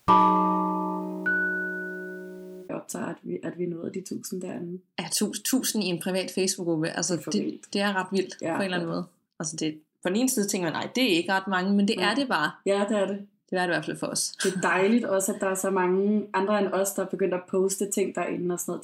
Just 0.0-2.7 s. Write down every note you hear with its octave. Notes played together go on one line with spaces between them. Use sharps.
F#3 D#4 G#4 A5 B5 D6
F#6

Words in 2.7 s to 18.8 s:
optager, at vi, at vi nåede de 1000 derinde. Ja, tu- tusind i en privat Facebook-gruppe. Altså, Det er det, det er ret vildt Ja, på en eller anden ja. måde. Altså, det, på den ene side tænker man, nej, det er ikke ret mange, men det Nej. er det bare. Ja, det er det. Det er det i hvert fald for os. Det er dejligt også, at der er så mange andre end os, der er begyndt at poste ting derinde og sådan noget.